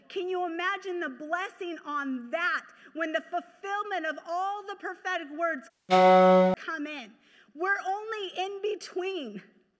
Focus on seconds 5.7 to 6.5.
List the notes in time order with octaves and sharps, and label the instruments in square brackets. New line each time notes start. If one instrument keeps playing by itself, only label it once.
[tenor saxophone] F#3 [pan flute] F#5